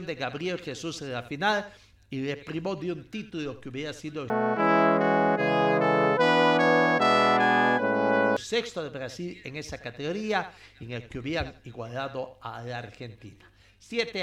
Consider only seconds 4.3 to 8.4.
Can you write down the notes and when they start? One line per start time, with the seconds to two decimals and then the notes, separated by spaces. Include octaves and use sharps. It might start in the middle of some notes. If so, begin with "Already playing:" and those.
Already playing: B2 A3 F#4
4.56 E3 G#3 C#4 E4
4.96 F#4
5.36 C#3 E3 G#3 G#4
5.77 A4
6.17 E3 B3 D4 B4
6.56 C#5
6.97 B2 G#3 B3 D4 E5
7.37 G#5
7.77 A2 G#3 C#4 B4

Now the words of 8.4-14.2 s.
sexto de Brasil en esa categoría, en el que hubieran igualado a la Argentina. Siete